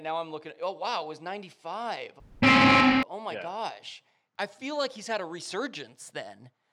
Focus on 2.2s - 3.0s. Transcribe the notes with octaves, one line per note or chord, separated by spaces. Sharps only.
C4 C#4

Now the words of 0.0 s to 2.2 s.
Now I'm looking. At, oh wow, it was 95.